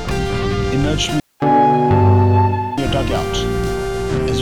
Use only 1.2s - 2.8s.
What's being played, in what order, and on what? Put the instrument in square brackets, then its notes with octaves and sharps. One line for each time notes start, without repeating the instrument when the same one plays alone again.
[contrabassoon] B2 [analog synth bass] D3 [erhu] G#5
[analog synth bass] G2 [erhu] A5